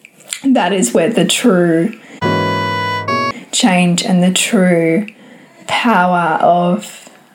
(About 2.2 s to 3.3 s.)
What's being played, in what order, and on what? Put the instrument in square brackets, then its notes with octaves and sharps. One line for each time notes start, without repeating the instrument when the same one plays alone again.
[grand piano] G#2 E3 A#3 C#4 F#4 [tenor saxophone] B4
[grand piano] B2 A#3 E4 G#4 [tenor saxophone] C#5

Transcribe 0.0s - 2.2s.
that is where the true